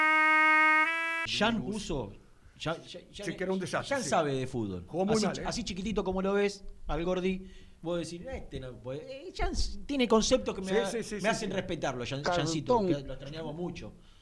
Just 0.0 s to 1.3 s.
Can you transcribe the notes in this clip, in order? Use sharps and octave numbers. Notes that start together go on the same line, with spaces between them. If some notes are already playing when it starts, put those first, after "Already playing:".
Already playing: D#4
E4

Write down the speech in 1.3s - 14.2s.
Jan puso. Ya, ya- ya- Sí, que era un desastre, Jan sí. sabe de fútbol. Jugó muy así, mal, ¿eh? así chiquitito como lo ves, al Gordi, vos decís, este no puede. Eh, Jan tiene conceptos que me, Sí, sí, sí, me sí, hacen sí. respetarlo, Jan-. Jancito, que lo extrañamos mucho.